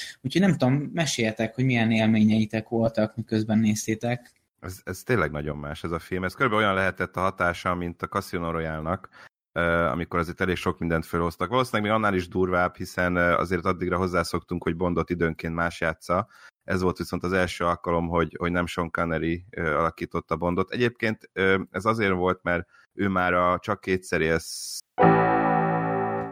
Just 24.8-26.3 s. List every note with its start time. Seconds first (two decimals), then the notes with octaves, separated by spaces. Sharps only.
24.98 A1 G4 B4 F#5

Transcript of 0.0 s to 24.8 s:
Úgyhogy nem tudom, meséljetek, hogy milyen élményeitek voltak, miközben néztétek. Ez, ez tényleg nagyon más ez a film. Ez körülbelül olyan lehetett a hatása, mint a Casino Royale-nak, amikor azért elég sok mindent felhoztak. Valószínűleg még annál is durvább, hiszen azért addigra hozzászoktunk, hogy Bondot időnként más játsza. Ez volt viszont az első alkalom, hogy, hogy nem Sean Connery alakította Bondot. Egyébként ez azért volt, mert ő már a csak kétszer